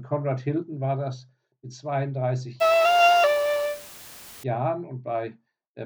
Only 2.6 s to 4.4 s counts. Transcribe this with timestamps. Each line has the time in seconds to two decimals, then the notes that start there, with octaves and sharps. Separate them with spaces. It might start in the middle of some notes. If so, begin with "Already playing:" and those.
Already playing: E5
2.85 F5
3.23 D5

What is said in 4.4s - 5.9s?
Jahren und bei äh,